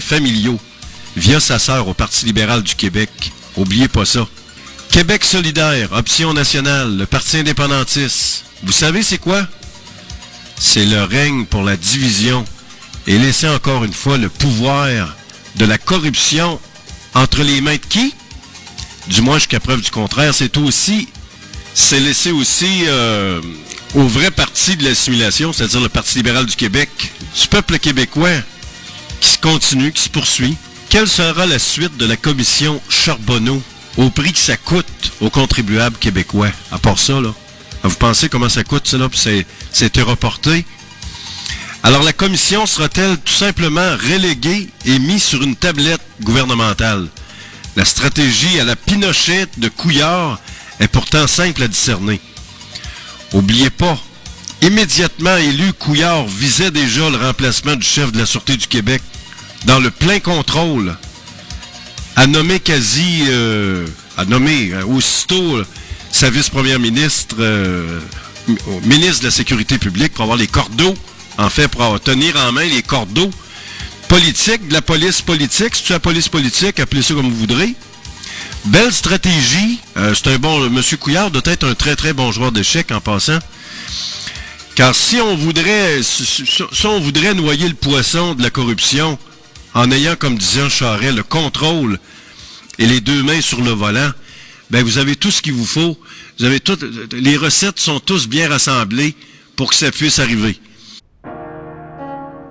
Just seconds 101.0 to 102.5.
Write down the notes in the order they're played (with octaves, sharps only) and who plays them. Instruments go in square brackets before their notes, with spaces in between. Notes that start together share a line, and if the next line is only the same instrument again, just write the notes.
[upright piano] F1 D#2 D#3 A#3 F4
[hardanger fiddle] C#4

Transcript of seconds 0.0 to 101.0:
familiaux, via sa sœur au Parti libéral du Québec. Oubliez pas ça. Québec solidaire, option nationale, le Parti indépendantiste. Vous savez c'est quoi? C'est le règne pour la division et laisser encore une fois le pouvoir de la corruption entre les mains de qui? Du moins jusqu'à preuve du contraire, c'est aussi, c'est laisser aussi euh, au vrai parti de l'assimilation, c'est-à-dire le Parti libéral du Québec, du peuple québécois, qui se continue, qui se poursuit. Quelle sera la suite de la commission Charbonneau au prix que ça coûte aux contribuables québécois? À part ça, là. Vous pensez comment ça coûte, ça, là, puis c'était reporté? Alors la commission sera-t-elle tout simplement reléguée et mise sur une tablette gouvernementale? La stratégie à la Pinochet de Couillard est pourtant simple à discerner. Oubliez pas, immédiatement élu, Couillard visait déjà le remplacement du chef de la Sûreté du Québec dans le plein contrôle, a nommé quasi, euh, a nommé euh, aussitôt euh, sa vice-première ministre, euh, ministre de la Sécurité publique pour avoir les cordeaux, en fait, pour tenir en main les cordeaux politiques, de la police politique, si tu la police politique, appelez ça comme vous voudrez. Belle stratégie. Euh, c'est un bon. Monsieur Couillard doit être un très très bon joueur d'échecs en passant. Car si on voudrait si on voudrait noyer le poisson de la corruption en ayant, comme disait Charest, le contrôle et les deux mains sur le volant, ben vous avez tout ce qu'il vous faut. Vous avez tout, les recettes sont tous bien rassemblées pour que ça puisse arriver.